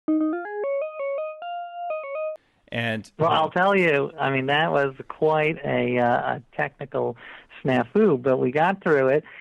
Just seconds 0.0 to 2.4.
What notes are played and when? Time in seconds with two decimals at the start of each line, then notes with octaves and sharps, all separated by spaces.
0.08 D#4
0.21 D#4
0.33 F4
0.45 G#4
0.64 C#5
0.82 D#5
0.99 C#5
1.18 D#5
1.42 F5
1.90 D#5
2.04 C#5
2.15 D#5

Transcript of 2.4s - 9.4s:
And well, I'll tell you, I mean, that was quite a, uh, a technical snafu, but we got through it.